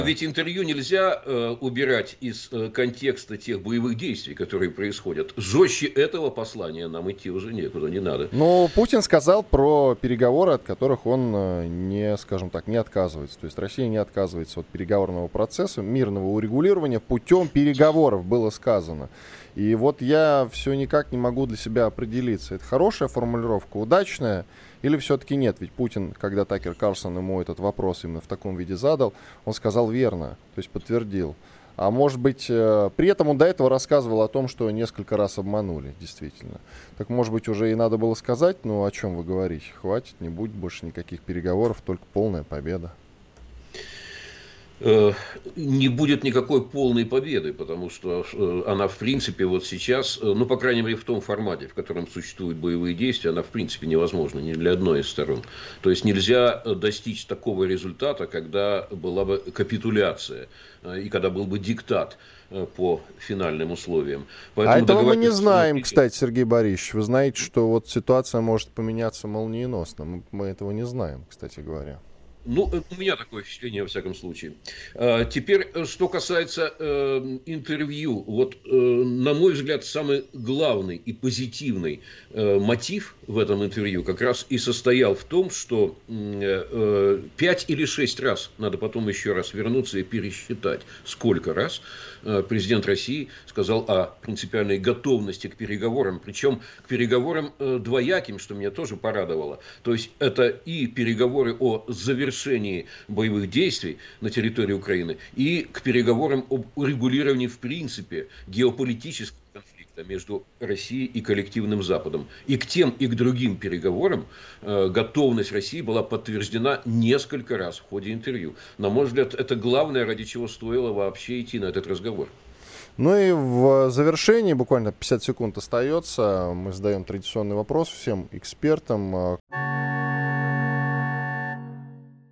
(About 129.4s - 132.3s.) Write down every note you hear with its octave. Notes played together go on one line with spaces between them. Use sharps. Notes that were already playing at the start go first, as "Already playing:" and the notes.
C#3 A#3 F#4 C#5 A5